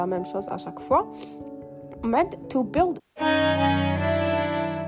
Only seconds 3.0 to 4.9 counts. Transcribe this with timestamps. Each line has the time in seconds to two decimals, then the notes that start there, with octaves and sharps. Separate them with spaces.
3.20 F#2 D#3 F#3 C#4 D#4
3.59 C#4 D#4
3.99 D4 E4